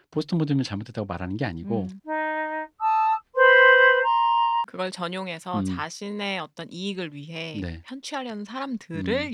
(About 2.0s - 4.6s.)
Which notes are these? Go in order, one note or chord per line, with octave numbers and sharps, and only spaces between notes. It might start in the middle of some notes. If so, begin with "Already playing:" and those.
D#4
A5 D#6 E6
B4 C5 B5 C6
A#5 C6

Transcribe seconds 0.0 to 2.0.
포스트 모더니즘이 잘못됐다고 말하는 게 아니고 음.